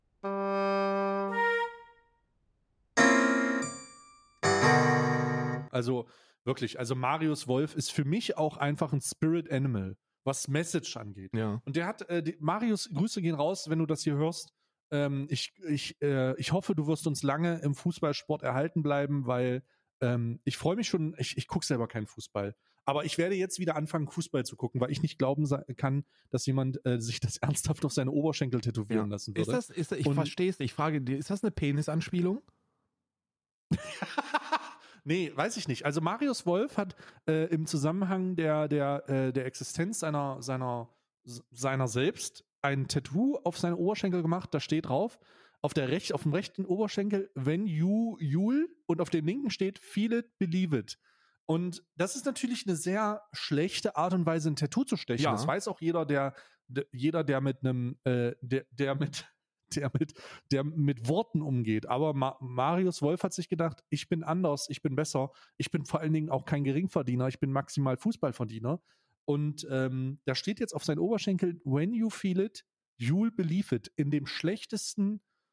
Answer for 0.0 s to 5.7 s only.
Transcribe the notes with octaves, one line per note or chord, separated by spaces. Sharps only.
G3
A#4
A#3 C4 C#4 E4 F4
D6
G2 E3 F#5 D6
B2 D3 D#3 F#4